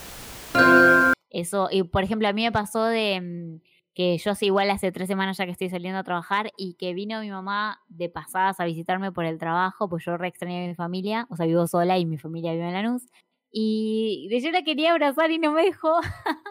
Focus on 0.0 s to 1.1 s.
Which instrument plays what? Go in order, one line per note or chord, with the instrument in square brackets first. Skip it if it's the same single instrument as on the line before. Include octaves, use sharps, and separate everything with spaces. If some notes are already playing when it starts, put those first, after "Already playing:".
[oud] E3 F4 [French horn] C4 [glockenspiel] F6 G6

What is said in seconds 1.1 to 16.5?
eso. Y por ejemplo, a mí me pasó de mm, que yo soy igual hace tres semanas ya que estoy saliendo a trabajar y que vino mi mamá de pasadas a visitarme por el trabajo, pues yo re extrañé a mi familia, o sea, vivo sola y mi familia vive en Lanús. Y yo la quería abrazar y no me dejó.